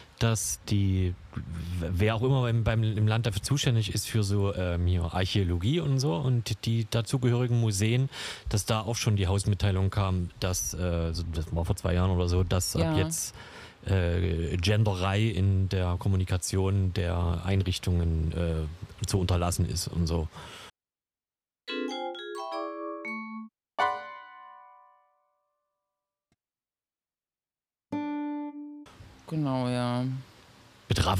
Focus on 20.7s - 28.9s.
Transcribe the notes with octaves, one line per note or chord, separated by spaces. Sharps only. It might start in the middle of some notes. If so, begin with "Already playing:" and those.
C4 D4 F4 G#4 A4 B4
F4 C5 G5 G#5
F4 G#4
E5 G5 B5 C#6
E4 G#4 D5 C#6 D6
A3 C#6
D5 F#5 B5 C6
D4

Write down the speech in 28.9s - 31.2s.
Genau, ja. Betraf